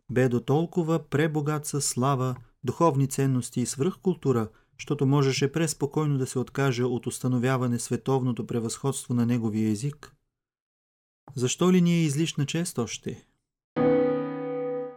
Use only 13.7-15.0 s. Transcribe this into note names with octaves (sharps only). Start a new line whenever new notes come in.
D#3 B3 C#4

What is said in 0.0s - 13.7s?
бе до толкова пребогат със слава, духовни ценности и свръхкултура, защото можеше преспокойно да се откаже от установяване световното превъзходство на неговия език? Защо ли ни е излишна чест още?